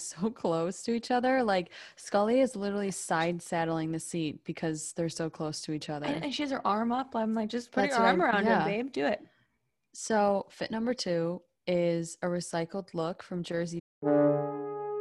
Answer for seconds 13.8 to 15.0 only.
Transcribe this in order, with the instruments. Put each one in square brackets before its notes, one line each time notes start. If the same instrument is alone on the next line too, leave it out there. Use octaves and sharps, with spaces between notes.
[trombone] D3 [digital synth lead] G#4